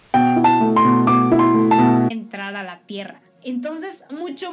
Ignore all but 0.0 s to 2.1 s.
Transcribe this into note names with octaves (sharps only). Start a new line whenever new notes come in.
B2 G5
E4
A5
A3
C6
B2
B2 D6
E4
C6
A3
A5
B2